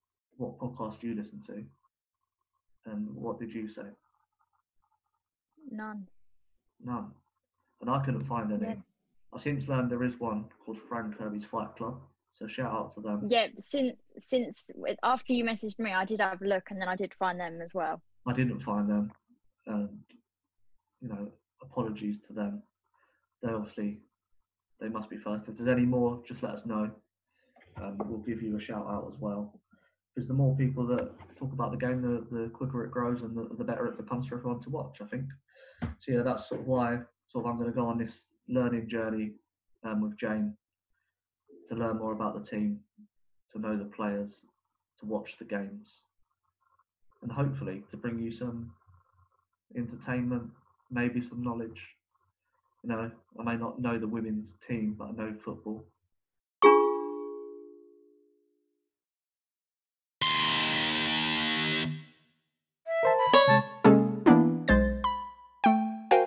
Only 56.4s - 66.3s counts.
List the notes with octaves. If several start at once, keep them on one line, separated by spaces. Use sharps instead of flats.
D4 F4 G#4 C#6
D#2 C6
E5
A#4 C5 A5
B5
C#5 D5
C3 G#3 A5
C3 G#3 A#3 C#4 G#4 A4
E3 A#3 B3 D4 E4
B1 G#3 C5 A6
B5
A3 G5
F#4 A#4 C5 F5 G5 G#5